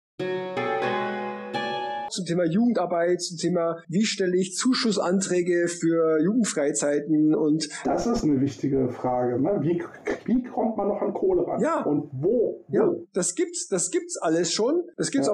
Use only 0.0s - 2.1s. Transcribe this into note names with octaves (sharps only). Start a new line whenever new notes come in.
F#3
G#4 A4 G5
G#3 F#4 B4
D5 G#5 A5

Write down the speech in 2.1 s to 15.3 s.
zum Thema Jugendarbeit, zum Thema, wie stelle ich Zuschussanträge für Jugendfreizeiten und das ist eine wichtige Frage. Ne? Wie, wie kommt man noch an Kohle ran? Ja. Und wo? wo? Ja, das gibt's, das gibt's alles schon. Das gibt's ja.